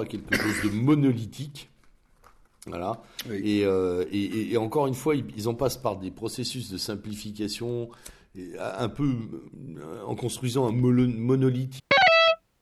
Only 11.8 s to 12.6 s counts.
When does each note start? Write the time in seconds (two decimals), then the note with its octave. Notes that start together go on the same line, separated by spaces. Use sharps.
11.92 C#5
11.97 G5
12.02 F#5
12.08 E5